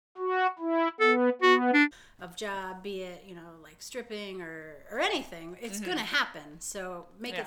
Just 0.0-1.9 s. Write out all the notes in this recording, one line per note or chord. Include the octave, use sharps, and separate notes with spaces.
F#4
E4
B3 A4
B3 F#4
D4